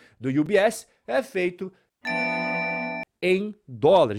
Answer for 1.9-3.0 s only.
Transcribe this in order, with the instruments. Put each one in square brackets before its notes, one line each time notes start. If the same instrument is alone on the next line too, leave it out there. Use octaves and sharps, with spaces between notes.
[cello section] F3 B3 D4 [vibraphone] E5 G5 A5 [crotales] A6 D7